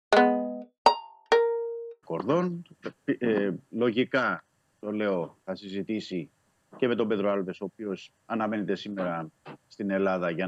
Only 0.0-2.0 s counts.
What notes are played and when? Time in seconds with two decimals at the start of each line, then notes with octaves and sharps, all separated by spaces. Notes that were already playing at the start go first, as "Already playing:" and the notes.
0.13 G#3 B3
0.86 A#5
1.32 A#4